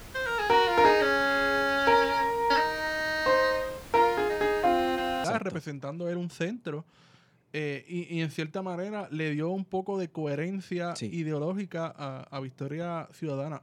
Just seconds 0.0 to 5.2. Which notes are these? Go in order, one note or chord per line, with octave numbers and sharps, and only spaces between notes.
C5
A#4
G#4
F#4 A#4
F4
A#4
D#4 G#4
C#4
A#4
C#4
D#4
C5
F4 A#4
G#4
D#4
G#4
C4 F4
C4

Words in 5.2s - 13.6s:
Exacto. Representando él un centro. Eh, y, y en cierta manera le dio un poco de coherencia Sí. ideológica a, a Victoria Ciudadana.